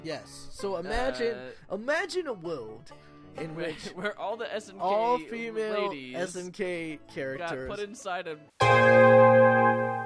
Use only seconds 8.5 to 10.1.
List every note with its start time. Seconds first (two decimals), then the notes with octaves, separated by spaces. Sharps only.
8.60 A#2 G#4 C5 G5 G#5